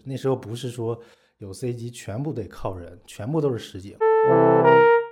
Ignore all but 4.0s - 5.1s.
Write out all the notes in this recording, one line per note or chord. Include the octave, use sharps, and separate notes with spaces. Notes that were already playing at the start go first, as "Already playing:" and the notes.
Already playing: A4
C2 C3 E3
A#4